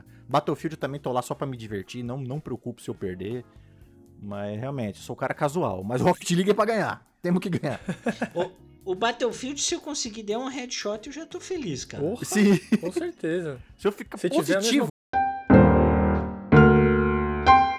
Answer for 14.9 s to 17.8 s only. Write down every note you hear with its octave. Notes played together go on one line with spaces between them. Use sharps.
G5
D#1 G2 A#2 C5
D2 A#3 F6
G5 C6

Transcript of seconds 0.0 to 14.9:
Battlefield eu também tô lá só pra me divertir, não, não preocupo se eu perder. Mas realmente, eu sou o cara casual. Mas o Rocket League é pra ganhar. Temos que ganhar. O, o Battlefield, se eu conseguir dar um headshot, eu já tô feliz, cara. Porra, Se, com certeza. se eu ficar Se tiver a mesma positivo.